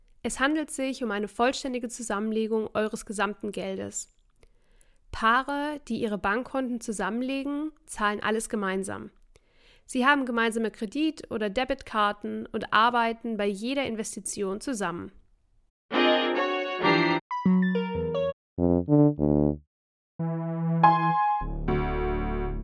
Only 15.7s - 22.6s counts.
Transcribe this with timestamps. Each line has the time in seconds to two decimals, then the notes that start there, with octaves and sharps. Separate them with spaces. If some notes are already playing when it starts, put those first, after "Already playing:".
15.91 C4 D4 F4 G#4 A#4 D#5
16.34 F#4 C#5
16.82 E3 F3 D4 G4 A#5 C7
17.31 B5
17.46 F#3
17.62 A6
17.75 A#4
17.95 E2
18.15 C#5
18.58 F2
18.89 D3
19.18 D2
20.19 E3
20.83 G#5 C6
21.41 D1
21.68 D2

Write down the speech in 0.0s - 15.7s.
Es handelt sich um eine vollständige Zusammenlegung eures gesamten Geldes. Paare, die ihre Bankkonten zusammenlegen, zahlen alles gemeinsam. Sie haben gemeinsame Kredit- oder Debitkarten und arbeiten bei jeder Investition zusammen.